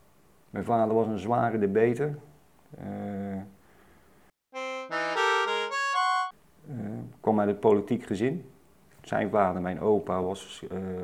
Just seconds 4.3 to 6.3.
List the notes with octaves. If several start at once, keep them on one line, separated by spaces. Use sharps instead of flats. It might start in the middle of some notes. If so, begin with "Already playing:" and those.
C4
E3 D#4
G4 A4 A#4
G#3 A#4
C#5
F#5 C6 C#6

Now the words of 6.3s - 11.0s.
kwam uit het politiek gezin. Zijn vader, mijn opa, was